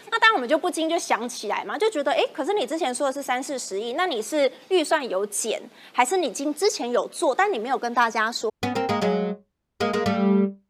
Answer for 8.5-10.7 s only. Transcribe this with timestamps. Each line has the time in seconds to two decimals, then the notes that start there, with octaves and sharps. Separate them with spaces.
8.63 B3 C#4
8.75 A#3 C4
8.89 G#3 A#3
9.02 F#3 G#3
9.80 G#3 A#3
9.93 G#3 A#3
10.06 G3 A3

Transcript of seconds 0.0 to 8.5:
那当然我们就不禁就想起来嘛，就觉得，哎，可是你之前说的是三四十亿，那你是预算有减，还是你今之前有做，但你没有跟大家说？